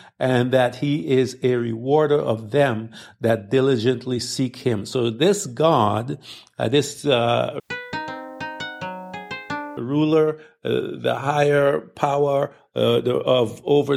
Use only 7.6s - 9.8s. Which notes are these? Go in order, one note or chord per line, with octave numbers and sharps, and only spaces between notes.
B4
D#4
C4
D#4
F#5
F#3
G#4
C5
D4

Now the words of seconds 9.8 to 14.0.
ruler, uh, the higher power uh, the, of over